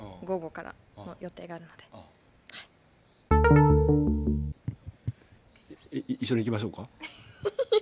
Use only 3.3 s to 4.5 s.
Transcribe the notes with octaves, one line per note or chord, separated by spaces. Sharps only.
D2 A4
A#4
D3
A4
D2
D3
D2
D2